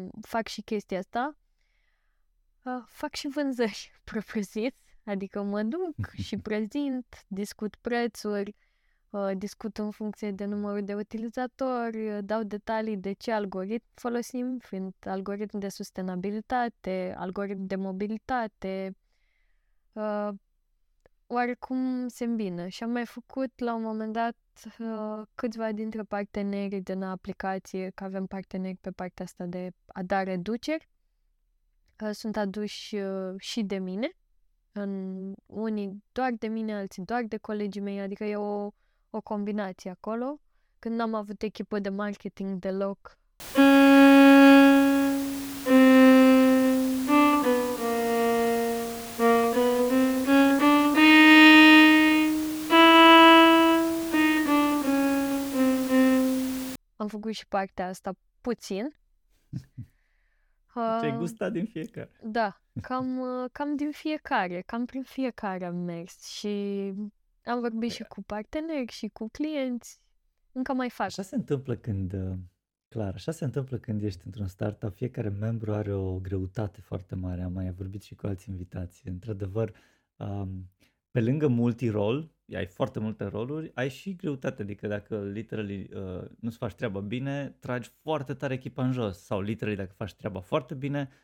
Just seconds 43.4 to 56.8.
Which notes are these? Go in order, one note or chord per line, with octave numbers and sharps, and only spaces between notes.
C#4
C4
D4
B3
A#3
A#3
B3
C4
C#4
D4
D#4
E4
D#4
D4
C#4
C4
C4